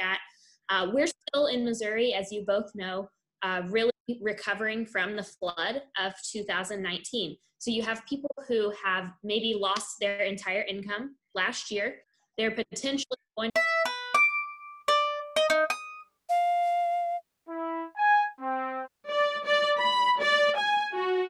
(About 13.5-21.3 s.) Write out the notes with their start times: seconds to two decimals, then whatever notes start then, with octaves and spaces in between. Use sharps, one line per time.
13.56 E5
13.85 B4
14.14 D6
14.88 D5
15.36 D#5
15.50 D#4
15.70 D#6
16.29 F5
17.49 E4
17.97 G#5
18.40 C4
19.09 D5
19.45 D5
19.79 B5
20.21 D5
20.57 G#5
20.93 F#4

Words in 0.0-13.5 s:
at. Uh, we're still in Missouri, as you both know, uh, really recovering from the flood of 2019. So you have people who have maybe lost their entire income last year. They're potentially going